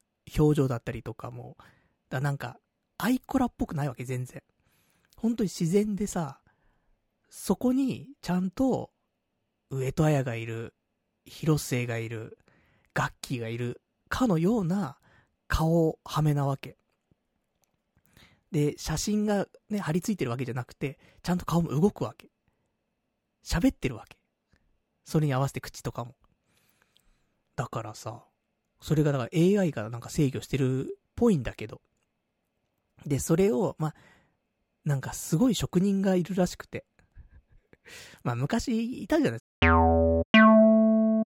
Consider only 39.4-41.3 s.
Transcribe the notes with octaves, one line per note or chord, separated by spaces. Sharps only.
E2
A3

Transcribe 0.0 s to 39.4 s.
表情だったりとかも、だなんか、アイコラっぽくないわけ、全然。本当に自然でさ、そこに、ちゃんと、上戸彩がいる、広末がいる、ガッキーがいる、かのような顔はめなわけ。で、写真がね、貼り付いてるわけじゃなくて、ちゃんと顔も動くわけ。喋ってるわけ。それに合わせて口とかも。だからさ、それがだから AI がなんか制御してるっぽいんだけど。で、それを、まなんかすごい職人がいるらしくて。まあ昔いたじゃない？